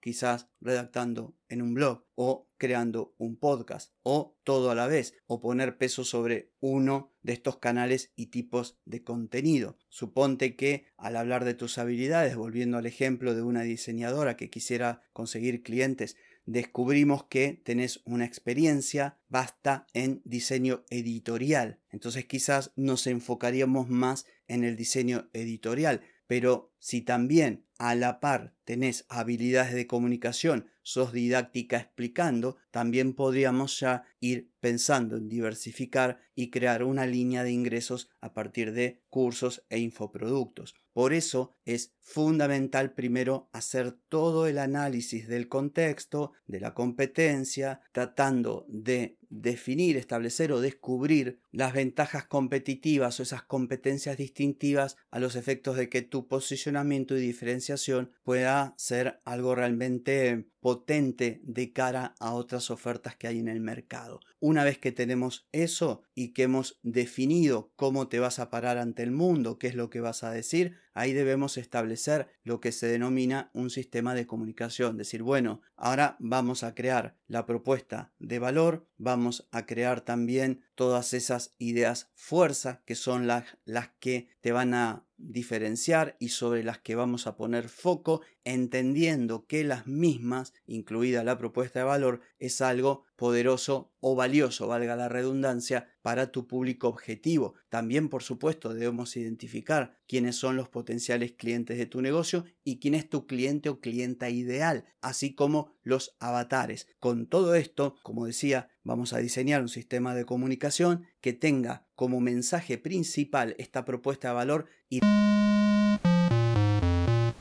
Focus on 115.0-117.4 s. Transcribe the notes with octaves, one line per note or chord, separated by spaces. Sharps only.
G#3
F3
A#2
G#2
F2
A#2